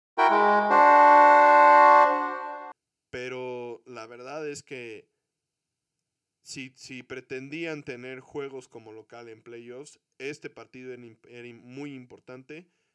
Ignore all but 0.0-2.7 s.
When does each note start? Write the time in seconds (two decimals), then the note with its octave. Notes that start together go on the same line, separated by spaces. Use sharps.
0.18 E4 F#4 A#4 G5
0.30 G#3
0.70 D4 F#4 C5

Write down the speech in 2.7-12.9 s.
Pero la verdad es que si, si pretendían tener juegos como local en playoffs, este partido era, muy importante